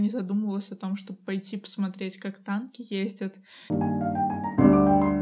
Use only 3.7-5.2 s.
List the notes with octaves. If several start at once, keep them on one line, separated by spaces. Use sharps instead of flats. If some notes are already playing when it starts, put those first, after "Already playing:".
Already playing: G2 D#3 A#3 D4
G#5
F5
G5
G#5
A#5
D2 D3 G3 D4 C6
D6
G5
C6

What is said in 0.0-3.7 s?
не задумывалась о том, чтобы пойти посмотреть, как танки ездят,